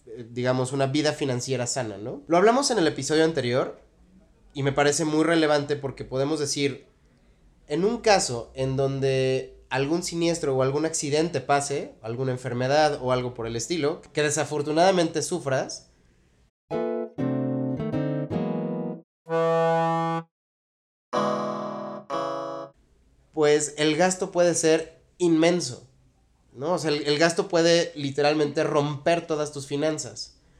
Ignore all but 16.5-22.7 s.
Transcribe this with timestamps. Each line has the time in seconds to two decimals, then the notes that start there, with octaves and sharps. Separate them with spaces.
16.71 A#3 F4 A4 B4 E5 G#5
17.18 C3 D#3 A3 C4 D4 F#4
17.77 D#3 A3
17.93 D3 C4 D#4
18.30 E3 F#3 G#3 A#3 B3
19.28 E3
21.13 B2 D3 E3 G#3
22.10 C#3 E3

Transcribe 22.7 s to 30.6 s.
pues el gasto puede ser inmenso, ¿no? O sea, el, gasto puede literalmente romper todas tus finanzas.